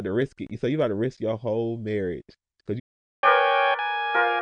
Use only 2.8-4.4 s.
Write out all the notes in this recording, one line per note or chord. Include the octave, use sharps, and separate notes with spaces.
A#4 B4 C#5 D5 G5 G#5
G#5
F4 A#4 C5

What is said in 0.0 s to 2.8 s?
to risk it. So you about to risk your whole marriage because